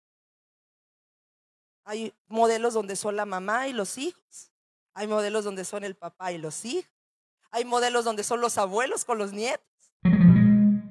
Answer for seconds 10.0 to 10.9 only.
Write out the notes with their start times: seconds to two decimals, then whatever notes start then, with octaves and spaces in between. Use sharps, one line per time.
10.05 F#3
10.13 G#3
10.20 F3
10.28 B2
10.36 G#3